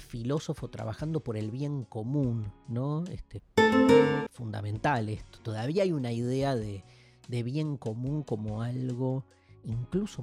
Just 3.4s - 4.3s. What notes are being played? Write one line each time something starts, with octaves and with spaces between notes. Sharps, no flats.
A3 A4
C4
D3 A#4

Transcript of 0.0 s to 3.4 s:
filósofo trabajando por el bien común, ¿no? Este,